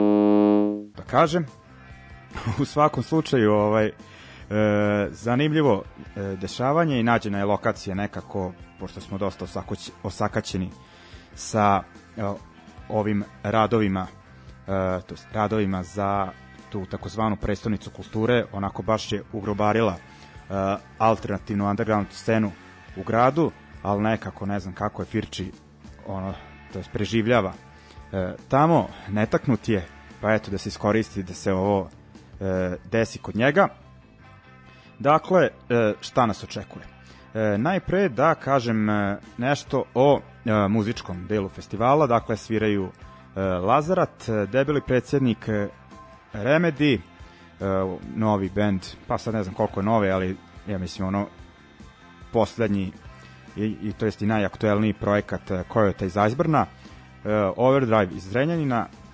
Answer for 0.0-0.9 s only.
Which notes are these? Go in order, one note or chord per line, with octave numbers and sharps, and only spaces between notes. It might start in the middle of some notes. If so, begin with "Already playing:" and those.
Already playing: G#2